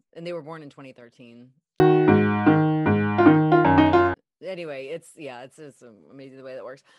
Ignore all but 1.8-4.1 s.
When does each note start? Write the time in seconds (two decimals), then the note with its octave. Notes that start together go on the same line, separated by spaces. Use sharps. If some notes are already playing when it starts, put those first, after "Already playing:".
Already playing: D#3 F#4
2.08 G#2
2.46 D#3
2.86 G#2
3.18 F4
3.26 D#3 D#4
3.52 F4
3.65 F#2
3.78 D#4
3.93 F4